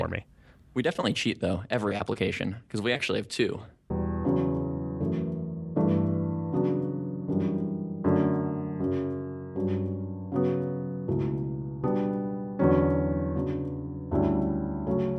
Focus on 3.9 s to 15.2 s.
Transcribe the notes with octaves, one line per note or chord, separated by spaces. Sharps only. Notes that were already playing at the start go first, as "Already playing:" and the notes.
Already playing: E2 B2 G3
E2 C#3 F#3 C#4
F#2 E3 A3 E4
G2 E3 A3
C#3 F#3 B3 D4
F#2 E3 G3 D4
F#2 D3 A3
F#2 C#3 F#3
G2 F#3 C#4
C#3 F#3 B3
C#2 B2 A3 E4
B2 G3 B3 D4
E2 D3 F#3 C#4
C#3 F#3 B3 D4
D2 D3 G3 C#4 E4
C#3 F#3 A3 C#4